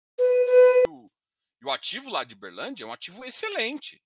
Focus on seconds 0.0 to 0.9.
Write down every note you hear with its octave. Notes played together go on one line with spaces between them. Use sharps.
B4
B4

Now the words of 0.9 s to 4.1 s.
o, e o ativo lá de Berlândia é um ativo excelente